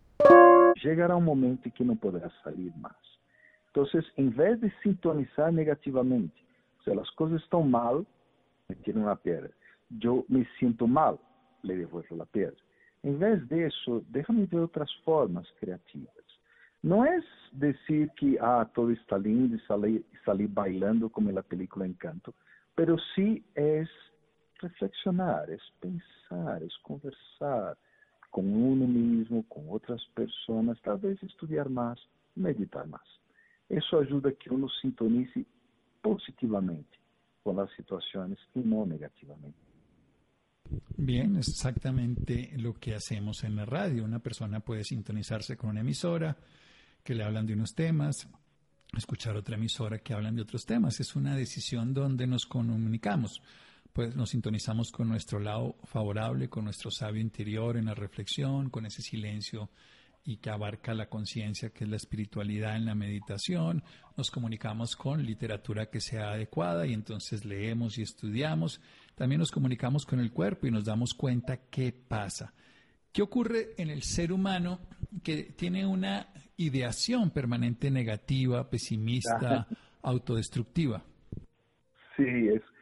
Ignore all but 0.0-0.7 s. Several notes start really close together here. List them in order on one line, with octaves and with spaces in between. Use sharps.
D5 C#5 F4